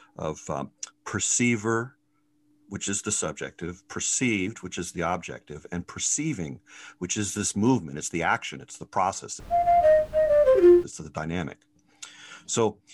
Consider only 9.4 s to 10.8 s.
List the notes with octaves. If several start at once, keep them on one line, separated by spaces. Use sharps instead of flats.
F5
F5
D#5
D#5
D5
C5
G4
F4